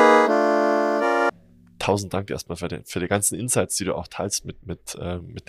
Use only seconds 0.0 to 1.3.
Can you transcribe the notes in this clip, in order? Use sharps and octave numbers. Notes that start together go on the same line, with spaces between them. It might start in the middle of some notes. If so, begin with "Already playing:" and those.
Already playing: A#3 D#4 G#4 B4
A3 D4 F4
C#4 F4 A#4 D5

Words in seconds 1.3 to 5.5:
tausend Dank erstmal für, den, für die ganzen Insights, die du auch teilst mit, mit, äh, mit